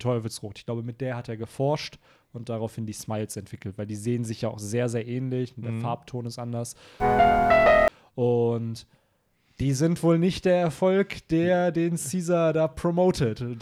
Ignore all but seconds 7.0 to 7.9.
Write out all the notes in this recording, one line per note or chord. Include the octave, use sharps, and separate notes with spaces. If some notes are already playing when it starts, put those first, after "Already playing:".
Already playing: B2 G#3 B3 F#5
F5
E5
D#5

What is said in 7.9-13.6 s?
Und die sind wohl nicht der Erfolg, der den Caesar da promotet.